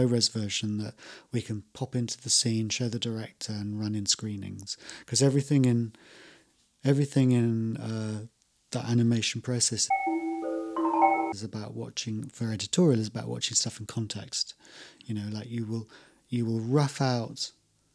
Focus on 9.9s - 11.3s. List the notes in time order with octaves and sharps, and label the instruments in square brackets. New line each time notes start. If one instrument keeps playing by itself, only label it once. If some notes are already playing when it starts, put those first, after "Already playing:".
Already playing: [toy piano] G5
E4
A4 C5
E4 C6
A#5
A5
G5
G4 A#4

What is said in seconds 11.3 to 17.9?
is about watching for editorial is about watching stuff in context. You know, like you will you will rough out